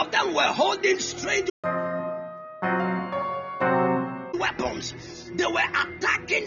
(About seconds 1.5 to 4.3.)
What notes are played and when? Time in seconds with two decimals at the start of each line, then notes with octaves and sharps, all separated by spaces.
1.64 F3 C4 F4 D#5
2.62 F#3 C4 F4 C5 D#5 F#5
2.79 F5
3.12 C#5
3.60 C3 F#3 C4 F#4 C5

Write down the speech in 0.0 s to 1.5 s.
of them were holding strange